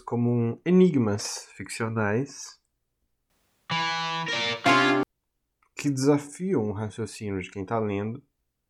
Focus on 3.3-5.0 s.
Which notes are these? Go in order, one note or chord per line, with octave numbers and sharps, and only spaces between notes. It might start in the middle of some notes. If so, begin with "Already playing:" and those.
E3
A#4 D5
C3 C#4 D4 F4 C#5